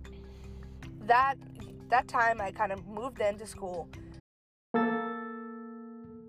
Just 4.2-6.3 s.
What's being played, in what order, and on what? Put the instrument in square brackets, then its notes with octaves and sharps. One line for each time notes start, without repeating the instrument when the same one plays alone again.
[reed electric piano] A#3 A4 E6 A6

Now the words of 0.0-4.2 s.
that that time I kind of moved into school.